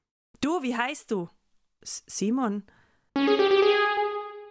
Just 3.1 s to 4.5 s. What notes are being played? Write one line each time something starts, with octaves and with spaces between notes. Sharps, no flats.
C#4
G#4
G4
G4
G#4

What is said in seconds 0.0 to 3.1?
Du, wie heißt du? Simon,